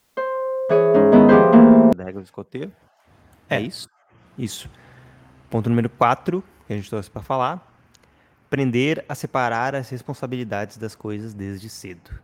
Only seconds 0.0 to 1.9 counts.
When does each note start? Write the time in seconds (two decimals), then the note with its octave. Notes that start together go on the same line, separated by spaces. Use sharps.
0.17 C5
0.69 E3 G#4 C#5
0.94 G#2 C#4 D#4
1.12 D#3 G#3 B3 E4
1.29 F3 G4 G#4 B4 C5
1.52 E3 A3 A#3